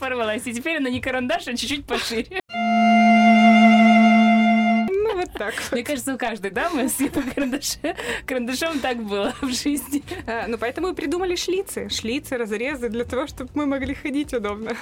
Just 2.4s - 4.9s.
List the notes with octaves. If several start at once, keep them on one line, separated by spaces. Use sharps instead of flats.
A3 F5